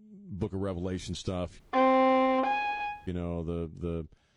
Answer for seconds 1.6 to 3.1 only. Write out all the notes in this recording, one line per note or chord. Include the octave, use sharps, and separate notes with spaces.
C4
G#5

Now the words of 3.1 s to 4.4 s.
You know, the the